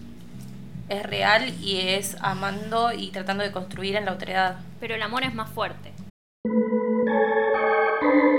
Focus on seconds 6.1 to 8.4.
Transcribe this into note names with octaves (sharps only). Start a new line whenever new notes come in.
A3 B4
A4 C#5 G#5 A5
A4 D#5 G5 G#5 C#6
D4 B4 C5 A5 B5 C6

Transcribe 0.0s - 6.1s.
es real y es amando y tratando de construir en la otredad. Pero el amor es más fuerte.